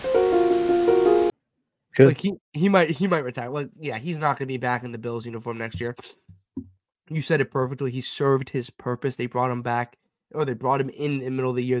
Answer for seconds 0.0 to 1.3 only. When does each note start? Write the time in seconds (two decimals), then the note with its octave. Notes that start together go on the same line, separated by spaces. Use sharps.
0.04 C5
0.14 F#4 A#4
0.32 F4
0.50 F4
0.69 F4
0.88 F#4 A#4
1.05 F4 G#4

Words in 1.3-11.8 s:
Good. Like he he might he might retire. Well, yeah, he's not going to be back in the Bills uniform next year. You said it perfectly. He served his purpose. They brought him back, or they brought him in in the middle of the year.